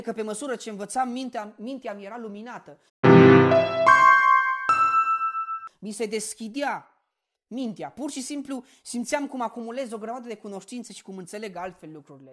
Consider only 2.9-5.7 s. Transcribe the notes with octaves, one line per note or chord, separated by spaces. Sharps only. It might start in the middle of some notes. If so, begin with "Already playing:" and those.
G#2 C3 E3 F3
E5
C6 C#6 G6
E6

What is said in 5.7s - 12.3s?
mi se deschidea mintea. Pur și simplu simțeam cum acumulez o grămadă de cunoștințe și cum înțeleg altfel lucrurile.